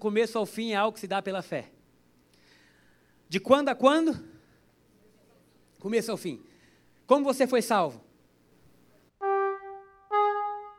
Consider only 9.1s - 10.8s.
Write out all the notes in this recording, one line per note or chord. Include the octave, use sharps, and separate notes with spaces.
G4
G#4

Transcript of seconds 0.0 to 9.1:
começo ao fim é algo que se dá pela fé. De quando a quando? Começo ao fim. Como você foi salvo?